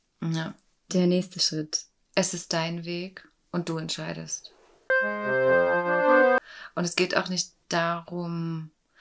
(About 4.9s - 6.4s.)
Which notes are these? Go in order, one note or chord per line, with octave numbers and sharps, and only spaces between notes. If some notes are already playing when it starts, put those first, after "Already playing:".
Already playing: C5
G#3
C3
F2
F3
D4
B3